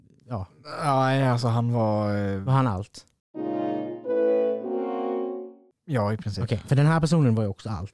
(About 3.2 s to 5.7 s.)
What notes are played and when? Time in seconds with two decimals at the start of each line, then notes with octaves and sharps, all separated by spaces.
3.35 A#2 C#3 G#3 D#4 F4
4.04 A2 C#4 E4 B4
4.61 A#3 C4 C#4 F#4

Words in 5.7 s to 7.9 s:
ja i princip. Okej, för den här personen var ju också allt.